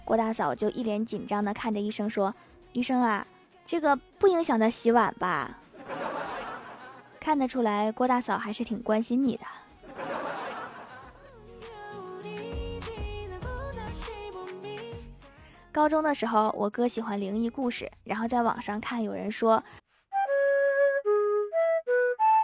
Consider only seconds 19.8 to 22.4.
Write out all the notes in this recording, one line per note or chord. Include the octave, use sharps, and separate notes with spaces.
G5
C#5
G#4
E5
B4
A5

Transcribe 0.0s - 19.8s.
郭大嫂就一脸紧张的看着医生说：“医生啊，这个不影响他洗碗吧？”看得出来，郭大嫂还是挺关心你的。高中的时候，我哥喜欢灵异故事，然后在网上看有人说，